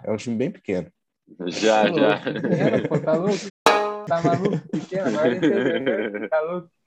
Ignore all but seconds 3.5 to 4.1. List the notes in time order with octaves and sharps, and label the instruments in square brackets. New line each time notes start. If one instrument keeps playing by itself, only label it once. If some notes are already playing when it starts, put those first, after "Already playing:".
[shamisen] G#3